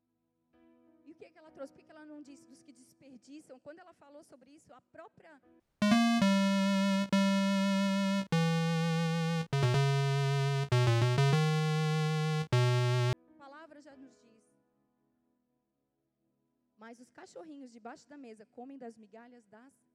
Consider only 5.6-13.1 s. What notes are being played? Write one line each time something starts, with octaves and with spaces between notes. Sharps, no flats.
G#3
A#3
G3
G3
E3
C#3
B2
C#3
B2
A#2
B2
C#3
D#3
B2